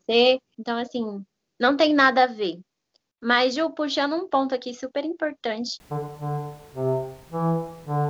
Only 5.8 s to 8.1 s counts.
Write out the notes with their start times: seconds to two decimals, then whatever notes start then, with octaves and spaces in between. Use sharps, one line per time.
5.91 D3
6.19 D3
6.74 C3
7.31 E3
7.87 D3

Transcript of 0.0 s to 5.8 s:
ser. Então, assim, não tem nada a ver. Mas, Ju, puxando um ponto aqui super importante,